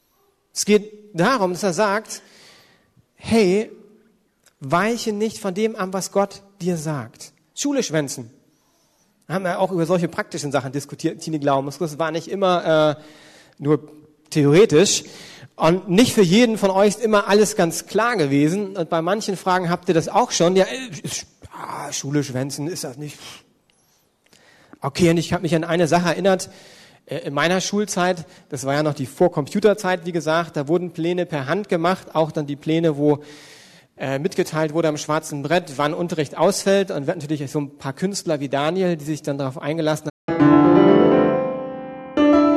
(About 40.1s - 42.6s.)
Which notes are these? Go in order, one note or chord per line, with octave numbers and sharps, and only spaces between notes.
E3
D3
E3
F3
G3
A3
B3
C4
D4
E4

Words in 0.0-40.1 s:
Es geht darum, dass er sagt, hey, weiche nicht von dem an, was Gott dir sagt. Schule schwänzen haben wir auch über solche praktischen Sachen diskutiert, Tini Glaubens. Das war nicht immer äh, nur theoretisch. Und nicht für jeden von euch ist immer alles ganz klar gewesen. Und bei manchen Fragen habt ihr das auch schon. Ja, ist, ah, Schule schwänzen, ist das nicht? Okay, und ich habe mich an eine Sache erinnert. Äh, in meiner Schulzeit, das war ja noch die Vor-Computer-Zeit, wie gesagt, da wurden Pläne per Hand gemacht, auch dann die Pläne, wo äh, mitgeteilt wurde am schwarzen Brett, wann Unterricht ausfällt. Und wir hatten natürlich so ein paar Künstler wie Daniel, die sich dann darauf eingelassen